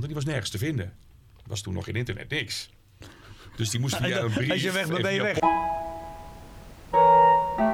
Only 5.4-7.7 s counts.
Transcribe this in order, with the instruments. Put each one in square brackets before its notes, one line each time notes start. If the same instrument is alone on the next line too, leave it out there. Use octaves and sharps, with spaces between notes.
[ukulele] E4 G#5 B5
[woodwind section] E3 A#4 A#5 [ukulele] C#5
[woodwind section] A3 [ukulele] G4